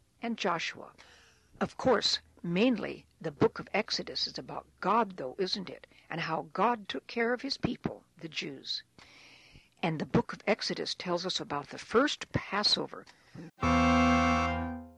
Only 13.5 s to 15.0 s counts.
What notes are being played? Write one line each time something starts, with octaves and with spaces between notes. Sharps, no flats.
E2 B3 C5 F5 G5 C#6 D6 E6